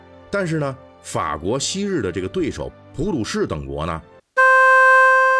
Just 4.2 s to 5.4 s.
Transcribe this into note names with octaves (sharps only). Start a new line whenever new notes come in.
C5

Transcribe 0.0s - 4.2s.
但是呢，法国昔日的这个对手普鲁士等国呢？